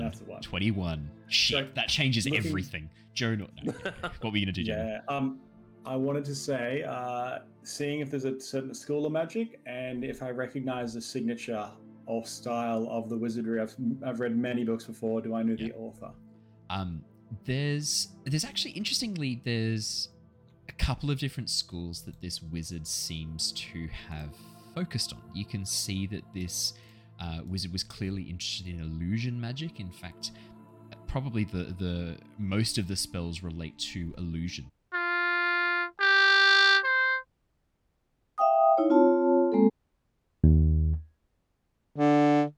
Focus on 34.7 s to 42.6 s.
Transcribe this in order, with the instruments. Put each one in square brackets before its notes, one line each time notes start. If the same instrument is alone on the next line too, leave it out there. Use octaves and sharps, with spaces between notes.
[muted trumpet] F4
G4
C5
[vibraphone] E5 F5 G5 D#6
D#4 E4 C#5
C4 F4 C#5 A5
G#3 A#3 C4 A4
[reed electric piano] D#2
[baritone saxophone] D3